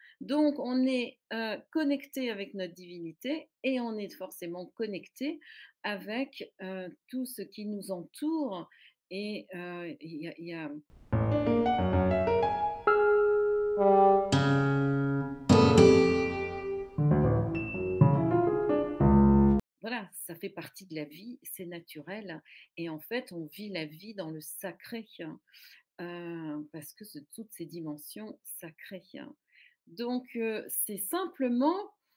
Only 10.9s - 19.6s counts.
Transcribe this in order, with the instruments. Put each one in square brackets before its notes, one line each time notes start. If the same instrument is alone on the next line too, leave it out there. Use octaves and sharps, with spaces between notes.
[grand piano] A1
D4
A#3
F#5
F#2
F#2
E5
A#4
G#5
[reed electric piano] G#4 E6 F6
[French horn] G3
[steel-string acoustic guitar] C#3
[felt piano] F#2 A#2 C#3 [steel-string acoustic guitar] B3 A4
[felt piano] F2 [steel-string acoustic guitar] G4
[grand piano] D3
D2
A1
E3
E7
F#2
C#3
E4
F4
G#4
D4
C#2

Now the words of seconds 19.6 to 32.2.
voilà, ça fait partie de la vie, c'est naturel. Et en fait, on vit la vie dans le sacré, parce que c'est toutes ces dimensions sacrées. Donc, c'est simplement